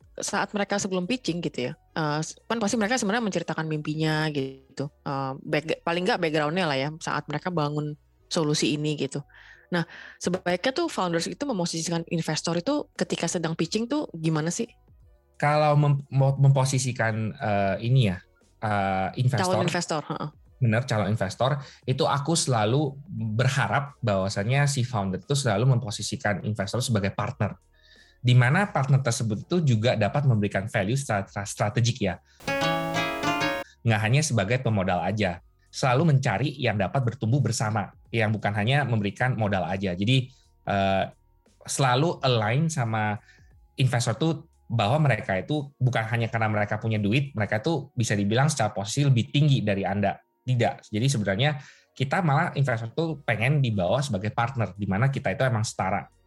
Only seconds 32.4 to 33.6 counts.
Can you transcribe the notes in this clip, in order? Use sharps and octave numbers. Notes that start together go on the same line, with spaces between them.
C#4
E3 C#5
A#3 E4 G#4
D4 F4
D#4 C#5